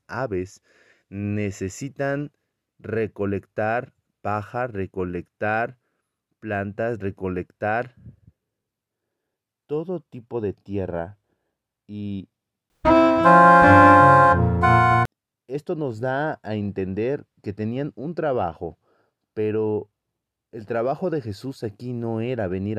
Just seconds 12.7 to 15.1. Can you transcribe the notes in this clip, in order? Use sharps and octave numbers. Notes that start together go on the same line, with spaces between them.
C4 E4
F3 C#4 F4 C5
G2 D4
C#3
F2 A#2
A#2 F4 F#5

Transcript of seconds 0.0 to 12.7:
aves necesitan recolectar paja, recolectar plantas, recolectar todo tipo de tierra y